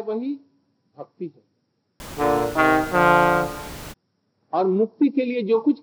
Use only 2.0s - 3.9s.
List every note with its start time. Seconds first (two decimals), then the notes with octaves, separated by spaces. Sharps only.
2.18 A#2 D3
2.54 C3 D#3
2.91 D3 F3